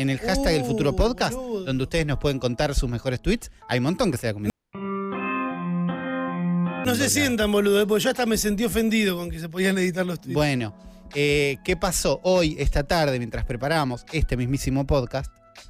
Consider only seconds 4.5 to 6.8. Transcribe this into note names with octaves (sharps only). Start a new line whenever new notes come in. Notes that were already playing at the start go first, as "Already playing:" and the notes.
G3
C4 F4 C5 D#5
F3
C4 F4 D#5
F3
C4 F4 D#5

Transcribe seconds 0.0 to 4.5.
En el hashtag El Futuro Oh, Podcast, boludo. donde ustedes nos pueden contar sus mejores tweets, hay un montón que se la comen.